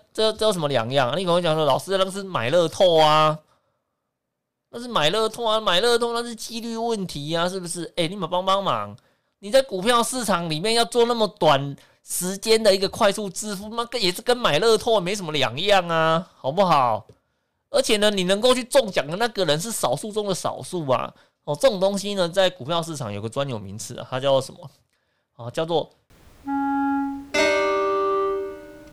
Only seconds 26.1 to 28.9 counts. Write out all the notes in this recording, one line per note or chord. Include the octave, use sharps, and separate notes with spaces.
C#4
D4 D#4 G4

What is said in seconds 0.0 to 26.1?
这这有什么两样啊？你跟我讲说，老师那是买乐透啊，那是买乐透啊，买乐透那是几率问题啊，是不是？哎，你们帮帮忙。你在股票市场里面要做那么短时间的一个快速致富，那跟也是跟买乐透没什么两样啊，好不好？而且呢，你能够去中奖的那个人是少数中的少数啊。哦，这种东西呢，在股票市场有个专有名词，它叫做什么？啊，叫做